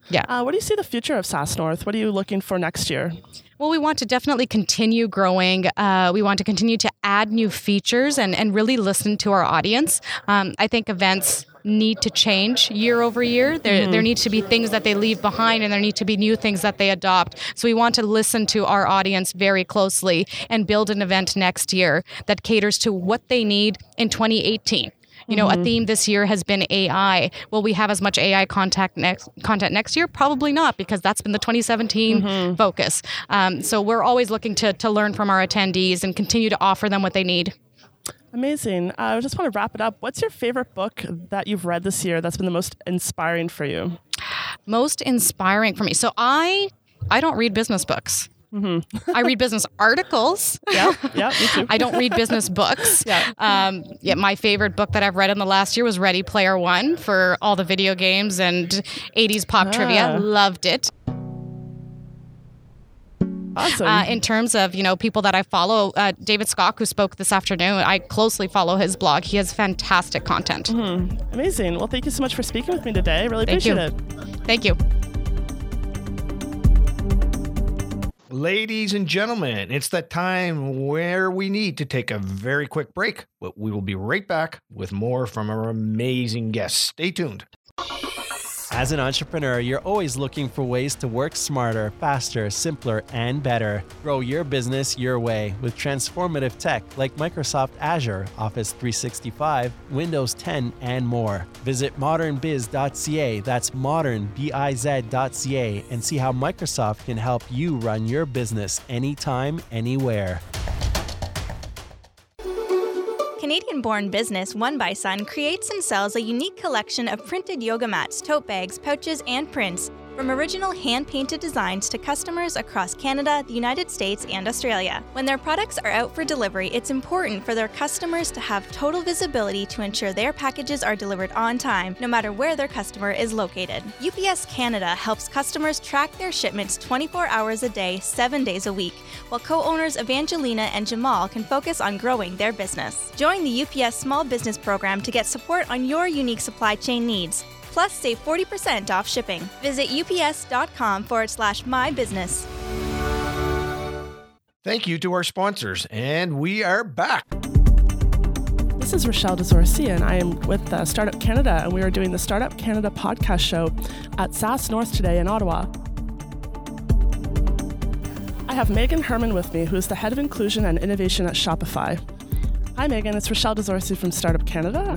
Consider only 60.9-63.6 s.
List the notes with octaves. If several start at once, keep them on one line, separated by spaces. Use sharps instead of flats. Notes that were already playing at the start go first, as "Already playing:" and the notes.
B2 D#3 F#3
F#3 A3 C#4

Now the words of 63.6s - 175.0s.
Awesome. Uh, in terms of you know people that I follow, uh, David Skok, who spoke this afternoon, I closely follow his blog. He has fantastic content. Hmm. Amazing. Well, thank you so much for speaking with me today. I really Thank you. appreciate it. Thank you. Ladies and gentlemen, it's that time where we need to take a very quick break, but we will be right back with more from our amazing guests. Stay tuned. As an entrepreneur, you're always looking for ways to work smarter, faster, simpler, and better. Grow your business your way with transformative tech like Microsoft Azure, Office 365, Windows 10, and more. Visit modernbiz.ca, that's modernbiz.ca, and see how Microsoft can help you run your business anytime, anywhere. Canadian born business One by Sun creates and sells a unique collection of printed yoga mats, tote bags, pouches, and prints. From original hand painted designs to customers across Canada, the United States, and Australia. When their products are out for delivery, it's important for their customers to have total visibility to ensure their packages are delivered on time, no matter where their customer is located. UPS Canada helps customers track their shipments 24 hours a day, 7 days a week, while co owners Evangelina and Jamal can focus on growing their business. Join the UPS Small Business Program to get support on your unique supply chain needs. Plus, save 40% off shipping. Visit ups.com forward slash my business. Thank you to our sponsors, and we are back. This is Rochelle Dezorcy, and I am with uh, Startup Canada, and we are doing the Startup Canada podcast show at SaaS North today in Ottawa. I have Meghan Herman with me, who is the head of inclusion and innovation at Shopify. Hi, Meghan. It's Rochelle Dezorcy from Startup Canada.